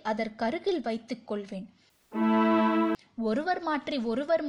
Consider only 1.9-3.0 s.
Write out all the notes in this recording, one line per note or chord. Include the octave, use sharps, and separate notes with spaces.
A3 E4